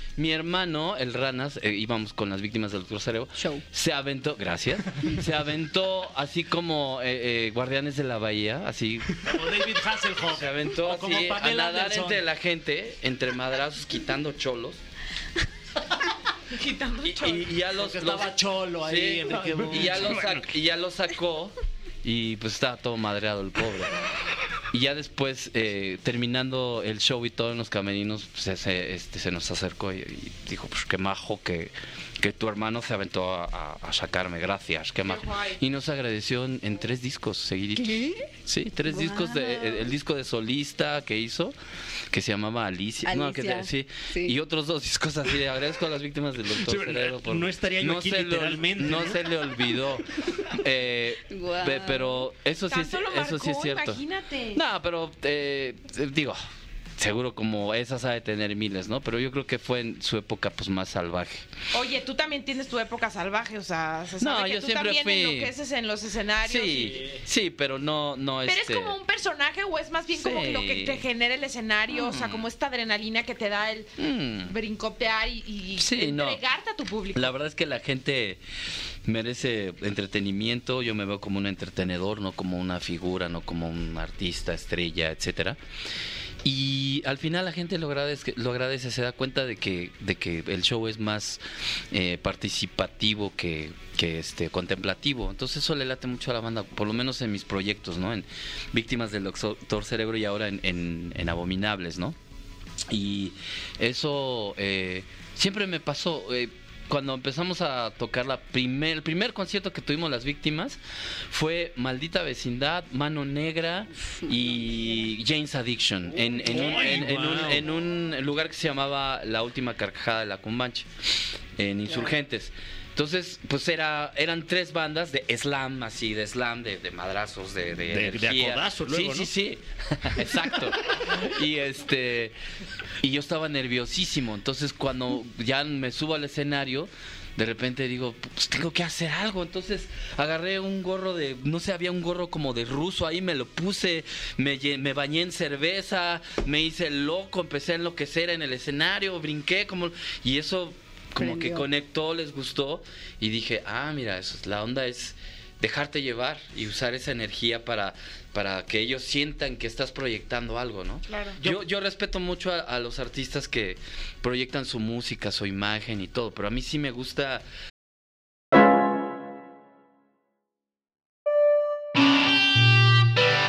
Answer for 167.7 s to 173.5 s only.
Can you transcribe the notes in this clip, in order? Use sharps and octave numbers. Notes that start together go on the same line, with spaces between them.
G#3 C#4 F4 B4 C#5 E5
D5
B2 C#4 D4
G4
A#2
D3 G3 B4